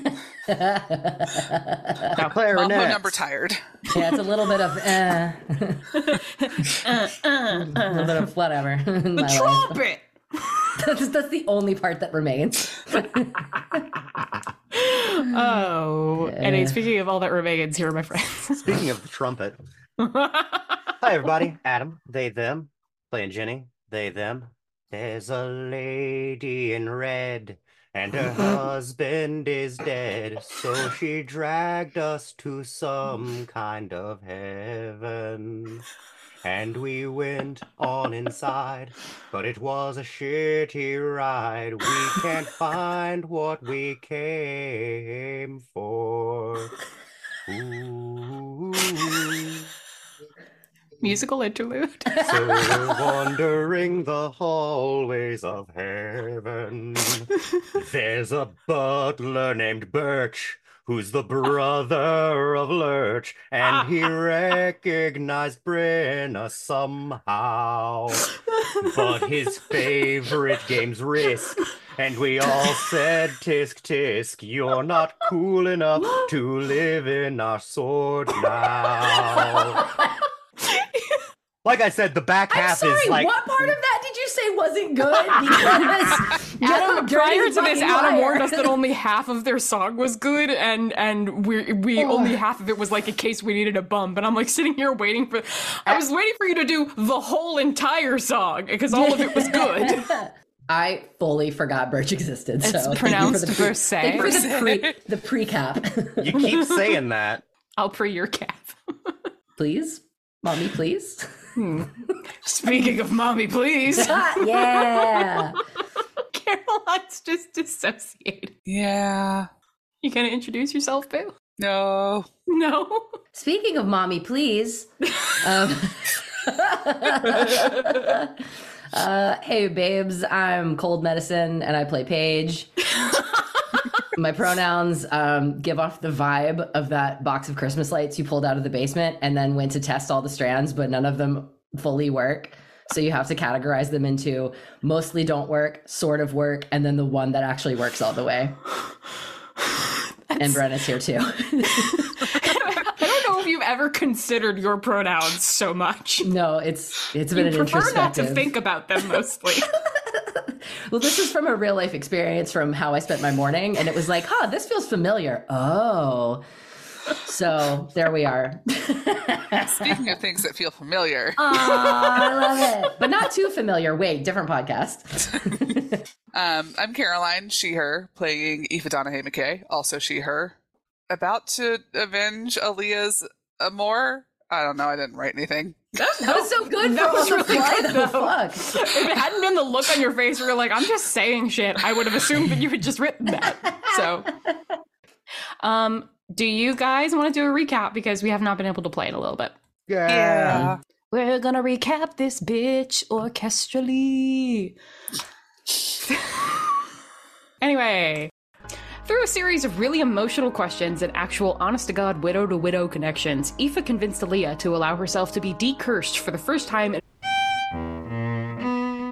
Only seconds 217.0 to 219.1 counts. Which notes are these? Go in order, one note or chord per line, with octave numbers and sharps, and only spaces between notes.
G5
E2
A#2
B3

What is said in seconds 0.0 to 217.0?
No, Clarinet. Mambo number tired. yeah, it's a little bit of eh. a little bit of whatever. in my life. trumpet. That's, that's the only part that remains. Oh, and speaking of all that remains, here are my friends. Speaking of the trumpet. Hi, everybody. Adam, they, them. Playing Djinny, they, them. There's a lady in red, and her husband is dead. So she dragged us to some kind of heaven. And we went on inside, but it was a shitty ride. We can't find what we came for. Ooh. Musical interlude. So we're wandering the hallways of heaven. There's a butler named Birch, who's the brother of Lurch, and he recognized Brenna somehow. But his favorite game's Risk, and we all said tisk tisk, you're not cool enough to live in our sword now. Like I said, the back I'm half sorry. is like what part of that did you say wasn't good? Because Adam, prior to this, fucking Adam liar. warned us that only half of their song was good, and and we we Oh. only half of it was like a case we needed a bump. And I'm like sitting here waiting for. I was waiting for you to do the whole entire song because all of it was good. I fully forgot Birch existed. So thank you pronounced for the pre- Versailles. thank you for the pre the pre-cap. you keep saying that. I'll pre your cap. please, mommy, please. Speaking of mommy, please. yeah. Caroline's just dissociated. Yeah. You gonna introduce yourself, Boo? No. No. Speaking of mommy, please. Um, uh, hey, babes, I'm Cold Medicine and I play Paige. My pronouns um, give off the vibe of that box of Christmas lights you pulled out of the basement and then went to test all the strands, but none of them fully work. So you have to categorize them into mostly don't work, sort of work, and then the one that actually works all the way. And Brenna's here too. I don't know if you've ever considered your pronouns so much. no, it's it's been You an prefer not to think about them mostly. Well, this is from a real life experience from how I spent my morning, and it was like, huh, this feels familiar. Oh, So there we are. Speaking of things that feel familiar, Aw, I love it. But not too familiar. Wait, different podcast. um, I'm Caroline, she, her, playing Aoife Donahue McKay, also she, her, about to avenge Aaliyah's amour. I don't know, I didn't write anything. that was so good. That for was the really fly, good, though. though. Fuck. if it hadn't been the look on your face where you're like, I'm just saying shit, I would have assumed that you had just written that. So, um, do you guys want to do a recap because we have not been able to play in a little bit? Yeah. We're gonna recap this bitch orchestrally. anyway, through a series of really emotional questions and actual honest to God widow to widow connections, Aoife convinced Aaliyah to allow herself to be decursed for the first time in